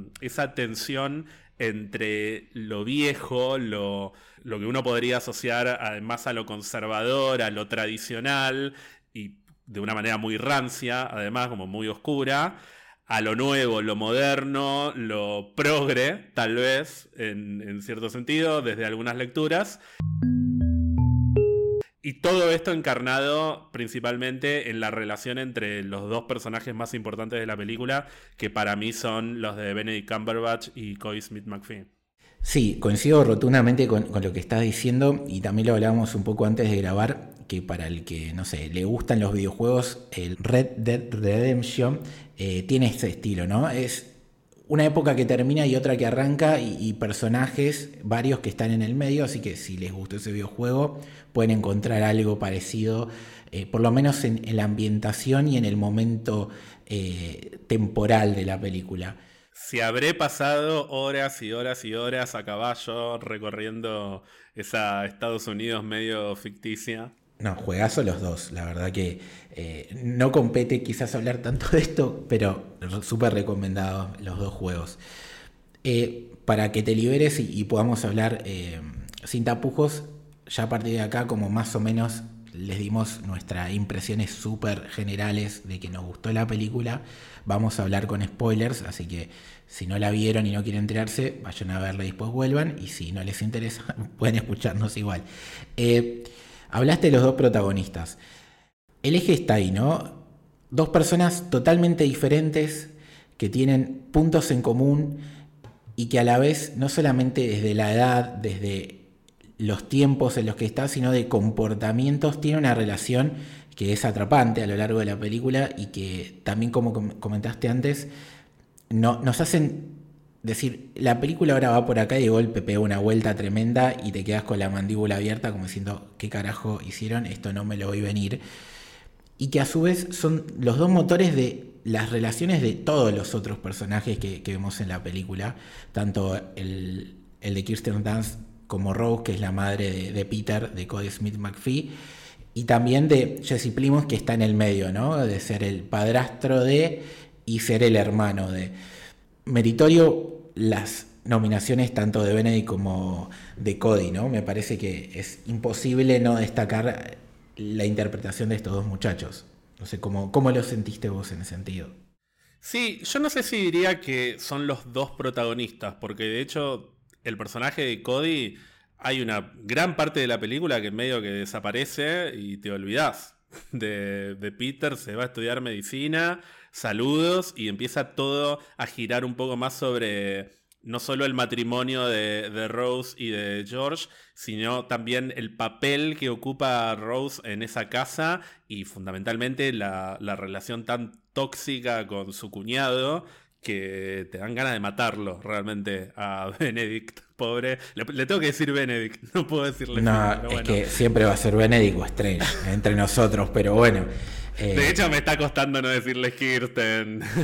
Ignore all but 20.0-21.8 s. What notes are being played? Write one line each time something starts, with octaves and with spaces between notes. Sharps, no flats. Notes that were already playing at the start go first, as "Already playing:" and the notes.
Already playing: G2 D#3
B3
E2
B2
G#4